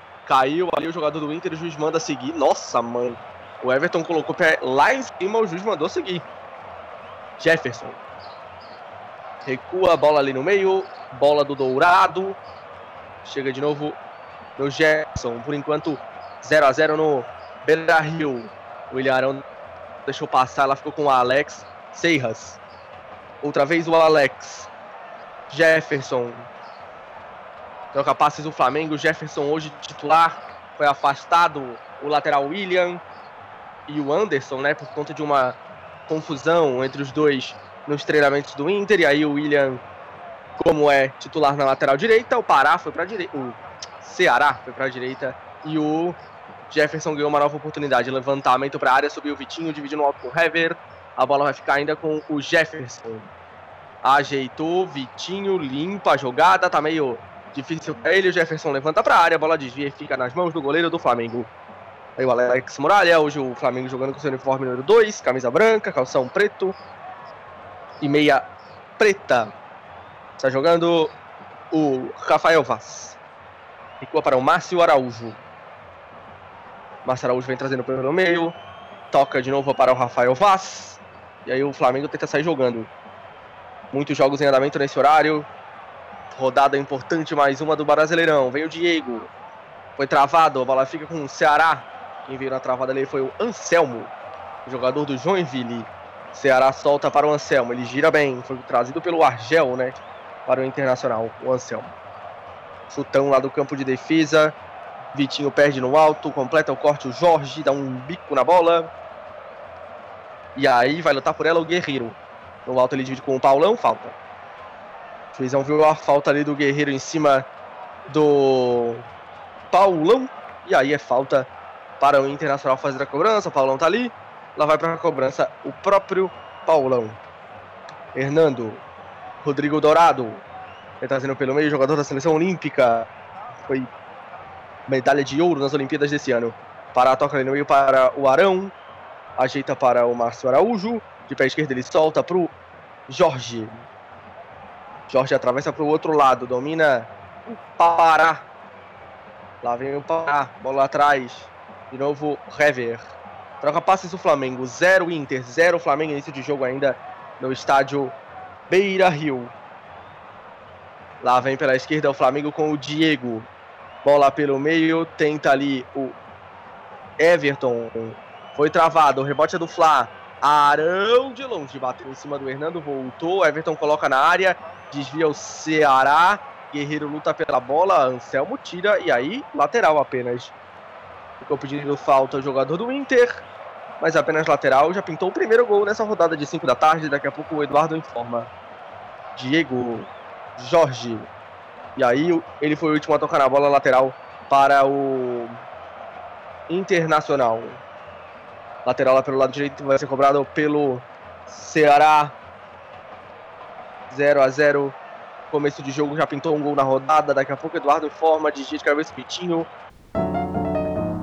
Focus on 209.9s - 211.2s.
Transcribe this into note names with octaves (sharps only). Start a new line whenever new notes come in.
F2 D3 F#3 E5
F5
F2 D3 F#3 F5
E5
D#5
D#5
A#1 G#2 F3 D#5